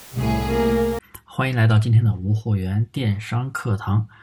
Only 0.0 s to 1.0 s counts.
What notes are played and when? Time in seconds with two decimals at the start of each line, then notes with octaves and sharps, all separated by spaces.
0.14 C2 A2 G#4
0.48 A#3 A#4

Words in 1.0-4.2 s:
欢迎来到今天的无货源电商课堂。